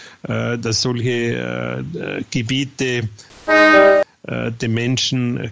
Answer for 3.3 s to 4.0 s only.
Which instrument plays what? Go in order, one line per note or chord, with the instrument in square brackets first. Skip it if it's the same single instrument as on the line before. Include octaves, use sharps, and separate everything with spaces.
[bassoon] G#3 [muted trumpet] D#4
[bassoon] G3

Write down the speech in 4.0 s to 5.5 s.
äh, den Menschen